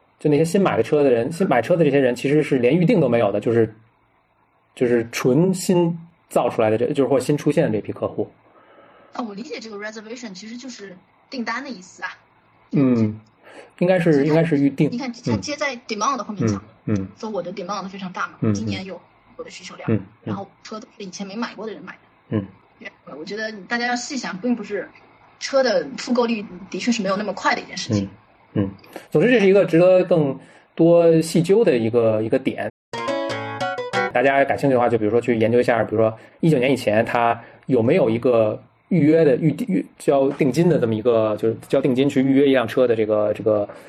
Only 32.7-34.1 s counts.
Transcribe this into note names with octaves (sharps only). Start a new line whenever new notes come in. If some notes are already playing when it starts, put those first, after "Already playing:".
A#3 F4
C#4 E4
A2 C#4
C#4 F#5
B4
G3 F#4 B4